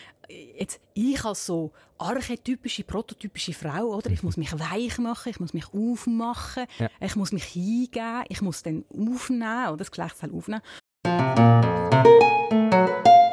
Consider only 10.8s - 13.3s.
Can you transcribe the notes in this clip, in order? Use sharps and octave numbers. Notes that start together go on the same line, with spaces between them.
F3
C3
A#2
F2
C3
A#4
G#5
A3
F#3
B4
F5